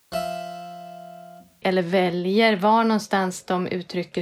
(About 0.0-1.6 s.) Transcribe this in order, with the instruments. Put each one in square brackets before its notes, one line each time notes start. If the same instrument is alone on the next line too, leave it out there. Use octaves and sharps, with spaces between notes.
[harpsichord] F3 E5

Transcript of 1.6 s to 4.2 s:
eller väljer var någonstans de uttrycker